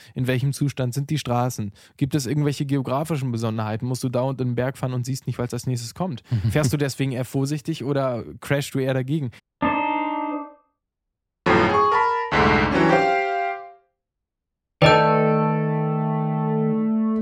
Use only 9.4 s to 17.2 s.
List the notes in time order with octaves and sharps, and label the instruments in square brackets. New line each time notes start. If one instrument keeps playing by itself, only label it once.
[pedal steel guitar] D4 D#4 C5
[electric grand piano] G1 F2 A2 F3 F#3
G#4 C#6
A#4 A5 B5
C2 F2 G#2 D3 A3
E3 F#3 G3 C#4 D4
G4 C5 F5
[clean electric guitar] D#3 A4 [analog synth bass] A3 [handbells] B4 D#5 G6 [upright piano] D5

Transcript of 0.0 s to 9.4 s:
In welchem Zustand sind die Straßen? Gibt es irgendwelche geografischen Besonderheiten? Musst du dauernd in den Berg fahren und siehst nicht, was als nächstes kommt? Fährst du deswegen eher vorsichtig oder crashst du eher dagegen?